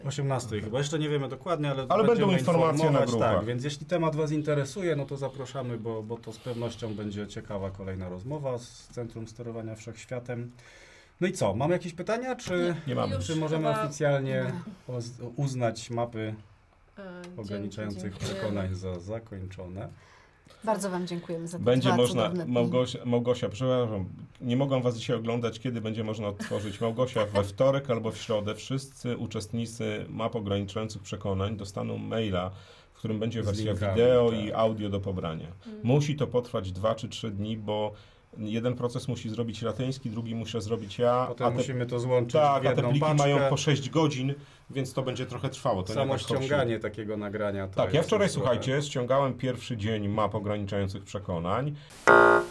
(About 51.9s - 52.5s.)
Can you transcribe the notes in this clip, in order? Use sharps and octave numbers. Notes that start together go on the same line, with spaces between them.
A#1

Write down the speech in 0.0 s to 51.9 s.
18 chyba, jeszcze nie wiemy dokładnie, ale, Ale będą będziemy informacje na informować, grupach. Tak, więc jeśli temat Was interesuje, no to zapraszamy, bo, bo to z pewnością będzie ciekawa kolejna rozmowa z Centrum Sterowania Wszechświatem. No i co, mamy jakieś pytania, czy, Nie mamy. Już czy możemy chyba- oficjalnie oz- uznać mapy E, dzięki, ograniczających dziękuję. przekonań za zakończone? Bardzo Wam dziękujemy za te Będzie dwa można. Małgosia, Małgosia, przepraszam, nie mogłam Was dzisiaj oglądać, kiedy będzie można otworzyć. Małgosia, we wtorek albo w środę wszyscy uczestnicy map ograniczających przekonań dostaną maila, w którym będzie wersja linkami, wideo tak. i audio do pobrania. Mm. Musi to potrwać dwa czy trzy dni, bo jeden proces musi zrobić Ratyński, drugi muszę zrobić ja, Potem a te, musimy to złączyć w tak, a te pliki paczkę. mają po 6 godzin, więc to będzie trochę trwało. To Samo tak ściąganie takiego nagrania. to Tak, ja wczoraj, słuchajcie, ściągałem pierwszy dzień map ograniczających przekonań